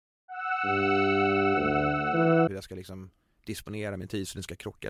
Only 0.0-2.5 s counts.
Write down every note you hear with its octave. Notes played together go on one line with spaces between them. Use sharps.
F#5 E6
G2
D2
E3